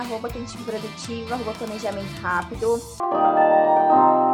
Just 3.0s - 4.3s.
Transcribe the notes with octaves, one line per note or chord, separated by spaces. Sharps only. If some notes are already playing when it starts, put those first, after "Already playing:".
Already playing: F4 G4
D#3 G3 A#3 D#4 D5
F5
A5
A#5
A#5
G5
C3 F3 C4 D#4 A5